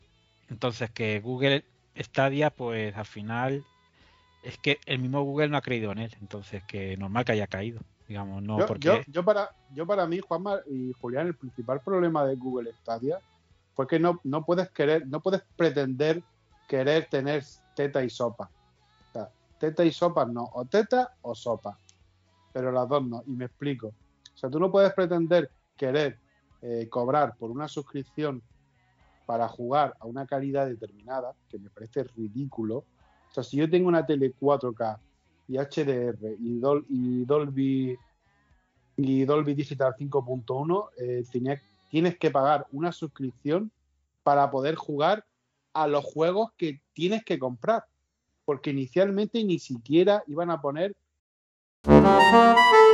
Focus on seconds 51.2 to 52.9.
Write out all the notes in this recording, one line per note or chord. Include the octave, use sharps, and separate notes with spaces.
D2
G3
A#5
A#3
B5
A4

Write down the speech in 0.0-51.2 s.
Entonces que Google Stadia, pues al final es que el mismo Google no ha creído en él. Entonces que normal que haya caído, digamos, no yo, porque... yo, yo para, yo para mí, Juanma y Julián, el principal problema de Google Stadia fue que no, no puedes querer, no puedes pretender querer tener teta y sopa. O sea, teta y sopa no, o teta o sopa. Pero las dos no, y me explico. O sea, tú no puedes pretender querer eh, cobrar por una suscripción para jugar a una calidad determinada, que me parece ridículo. O sea, si yo tengo una tele 4K y HDR y, Dol- y Dolby y Dolby Digital 5.1, eh, tienes que pagar una suscripción para poder jugar a los juegos que tienes que comprar. Porque inicialmente ni siquiera iban a poner